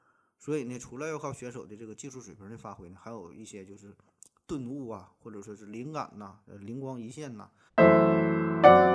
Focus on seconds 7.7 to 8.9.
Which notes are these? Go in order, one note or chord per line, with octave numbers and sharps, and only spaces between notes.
F#2 E3 A3 C5 E5
F#2 F#3 C4 D5 F#5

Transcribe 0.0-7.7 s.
所以呢，除了要靠选手的这个技术水平的发挥呢，还有一些就是顿悟啊，或者说是灵感呐，呃，灵光一现呐，